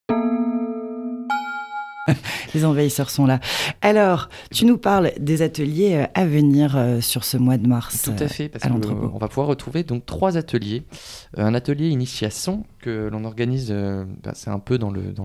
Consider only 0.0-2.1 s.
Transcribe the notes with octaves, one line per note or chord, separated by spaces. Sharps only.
A#3 B3 A4
G#5 F6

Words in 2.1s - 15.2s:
les envahisseurs sont là. Alors, tu nous parles des ateliers euh, à venir euh, sur ce mois de mars. Tout à fait, parce à qu'on va pouvoir retrouver donc trois ateliers. Euh, un atelier initiation que l'on organise, euh, bah, c'est un peu dans le, dans